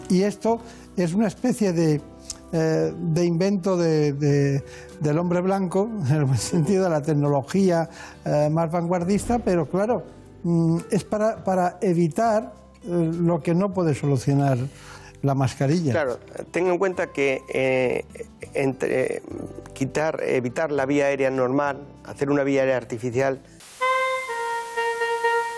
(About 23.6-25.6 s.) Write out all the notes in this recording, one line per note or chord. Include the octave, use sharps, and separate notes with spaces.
C5
A#4
A#4
A#4
A#4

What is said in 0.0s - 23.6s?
Y esto es una especie de, eh, de invento de- de- del hombre blanco, en el sentido de la tecnología eh, más vanguardista, pero claro, mm, es para, para evitar eh, lo que no puede solucionar la mascarilla. Claro, tenga en cuenta que eh, entre, eh, quitar, evitar la vía aérea normal, hacer una vía aérea artificial,